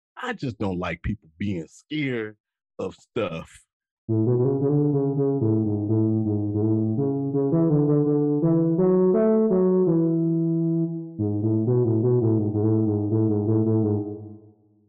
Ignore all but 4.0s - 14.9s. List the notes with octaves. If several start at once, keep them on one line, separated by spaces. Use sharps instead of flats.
A2
B2
B2
C#3
C#3
D3
C#3
C#3
A2
G#2
A2
G#2
G#2
A2
C#3
C#3
E3
D3
D3
D3
E3
F#3
A3
F#3
E3
G#2
A2
B2
A2
B2
A2
G#2
G#2
A2
G#2
A2
G#2
A2
A2
G#2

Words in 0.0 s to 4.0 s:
I just don't like people being scared of stuff